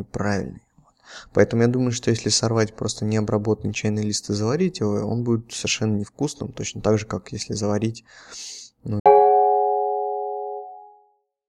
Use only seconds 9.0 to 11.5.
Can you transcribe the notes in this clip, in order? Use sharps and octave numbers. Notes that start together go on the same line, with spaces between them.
G#4 C#5 F#5 G#5